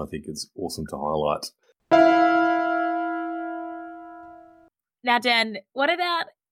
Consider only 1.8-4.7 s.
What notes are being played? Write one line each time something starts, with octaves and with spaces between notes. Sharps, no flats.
E4 E5 F5